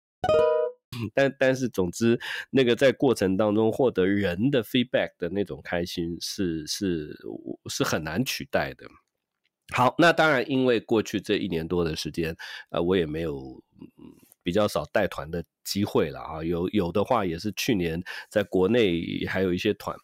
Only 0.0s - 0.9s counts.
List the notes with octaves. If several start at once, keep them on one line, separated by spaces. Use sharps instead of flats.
A#4 B4 D#5 F#5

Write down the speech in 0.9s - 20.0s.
但但是总之，那个在过程当中获得人的 feedback 的那种开心是是 是很难取代的。好，那当然，因为过去这一年多的时间，呃，我也没有嗯。比较少带团的机会了啊，有有的话也是去年在国内还有一些团，